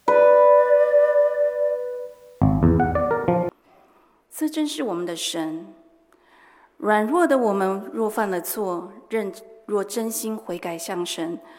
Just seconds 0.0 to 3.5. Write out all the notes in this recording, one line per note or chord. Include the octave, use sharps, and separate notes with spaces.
B4 D5
G#1
E2
F#5
D5
A#4
F3